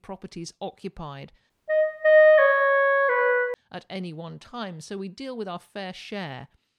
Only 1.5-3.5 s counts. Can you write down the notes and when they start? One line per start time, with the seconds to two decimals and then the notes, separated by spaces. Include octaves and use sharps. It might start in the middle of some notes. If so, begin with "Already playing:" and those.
1.69 D#5
2.04 D#5
2.39 C#5
3.09 B4